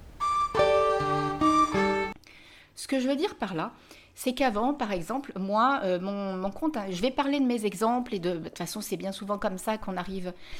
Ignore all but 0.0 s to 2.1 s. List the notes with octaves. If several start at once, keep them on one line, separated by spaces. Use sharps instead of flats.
D6
G4 A4 D5
D3
D#4 D6
G3 A4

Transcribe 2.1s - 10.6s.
Ce que je veux dire par là, c'est qu'avant, par exemple, moi, euh, mon, compte, hein, je vais parler de mes exemples et de, de toute façon, c'est bien souvent comme ça qu'on arrive